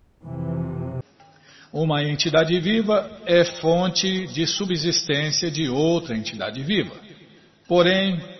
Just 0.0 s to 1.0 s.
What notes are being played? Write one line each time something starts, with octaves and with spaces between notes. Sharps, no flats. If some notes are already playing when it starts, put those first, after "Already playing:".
F2 C3 E3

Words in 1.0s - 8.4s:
Uma entidade viva é fonte de subsistência de outra entidade viva. Porém,